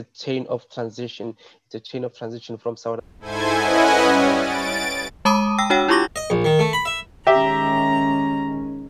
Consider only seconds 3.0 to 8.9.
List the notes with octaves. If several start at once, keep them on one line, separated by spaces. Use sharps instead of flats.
G#2 E4 A4 C5 G#5 G#6
C#4 E4 B4 D#5 F#5 G#5
G3 C#4
A6 D7
G#3 A5 B5 D6 D#6 D#7
G5 E6 A#6
D4 F#4 C#5 F#5 G5
E4 F4 G4 C#6 D6 A#6
D#5
A#1
D#3
A3
B5
E5
D#3 G#3 C#4 G4 E5 A#5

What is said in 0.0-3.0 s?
a chain of transition. It's a chain of transition from south